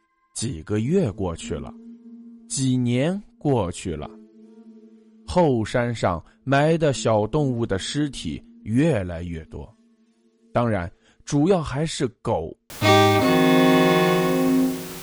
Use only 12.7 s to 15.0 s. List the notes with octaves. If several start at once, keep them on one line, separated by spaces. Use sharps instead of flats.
G#2 D#4 G4
D#3 F3 C4 F#4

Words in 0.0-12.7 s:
几个月过去了，几年过去了。后山上埋的小动物的尸体越来越多，当然，主要还是狗